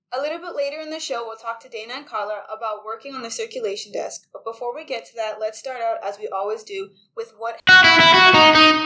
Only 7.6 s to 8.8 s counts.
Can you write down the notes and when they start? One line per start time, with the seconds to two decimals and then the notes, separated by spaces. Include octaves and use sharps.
7.69 F#4
7.84 E4
8.00 E4
8.14 F#4
8.34 D#4
8.55 D#4